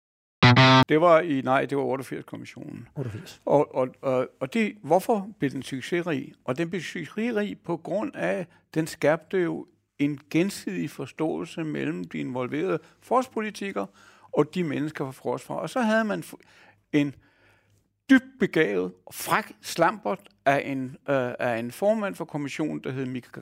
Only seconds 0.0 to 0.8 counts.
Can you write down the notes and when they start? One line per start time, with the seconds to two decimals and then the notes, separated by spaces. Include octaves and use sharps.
0.44 B2
0.58 C3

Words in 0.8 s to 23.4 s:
Det var i, nej, det var 88-kommissionen. 88. Og, og, og, og det, hvorfor blev den succesrig? Og den blev succesrig på grund af, den skabte jo en gensidig forståelse mellem de involverede forspolitikere og de mennesker fra forsvar. Og så havde man en dybt begavet fræk slampert af en, øh, af en formand for kommissionen, der hed Michael